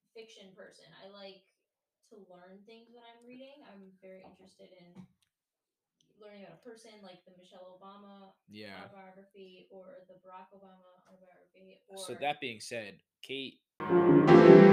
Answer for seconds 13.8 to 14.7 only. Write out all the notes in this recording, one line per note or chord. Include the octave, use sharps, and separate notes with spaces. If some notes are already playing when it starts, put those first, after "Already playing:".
Already playing: G#2 D#3 F#3
F3
D#3
E3 F3 A3 C4 E4 G4
G3